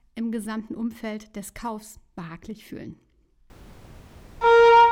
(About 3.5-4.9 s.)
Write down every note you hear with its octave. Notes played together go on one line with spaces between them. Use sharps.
A#4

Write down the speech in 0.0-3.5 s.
im gesamten Umfeld des Kaufs behaglich fühlen.